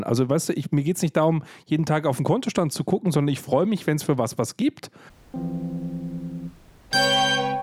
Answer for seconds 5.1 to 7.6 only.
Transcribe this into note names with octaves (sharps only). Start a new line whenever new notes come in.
E3 F3 C4
C#3 G#3 C4 B4 C#5 G5 G6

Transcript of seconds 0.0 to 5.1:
Also weißt du, ich, mir geht es nicht darum, jeden Tag auf den Kontostand zu gucken, sondern ich freue mich, wenn es für was was gibt.